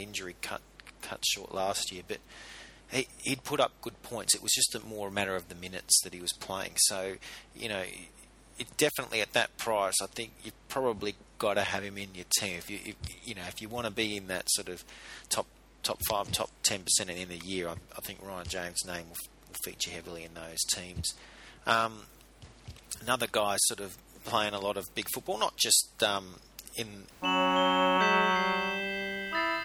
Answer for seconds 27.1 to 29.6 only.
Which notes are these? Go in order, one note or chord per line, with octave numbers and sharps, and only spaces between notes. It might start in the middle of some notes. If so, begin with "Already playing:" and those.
F#3 C#4 E7 F#7
G7
G#3 G6 B6 E7
G3 C7
E4 D#6 A6 C7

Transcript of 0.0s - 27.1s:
injury cut cut short last year, but he, would put up good points. It was just a more a matter of the minutes that he was playing. So, you know, it definitely at that price, I think you've probably got to have him in your team. If you, if, you know, if you want to be in that sort of top top five, top ten percent in the year, I, I, think Ryan James' name will, will, feature heavily in those teams. Um, another guy sort of playing a lot of big football, not just um, in